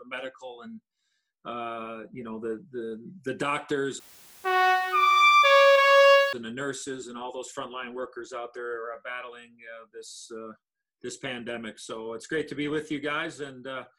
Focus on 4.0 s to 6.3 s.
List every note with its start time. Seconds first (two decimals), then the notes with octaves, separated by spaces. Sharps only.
4.46 F#4
4.94 D6
5.44 C#5
5.77 C#5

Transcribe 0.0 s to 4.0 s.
the medical and uh, you know the, the the doctors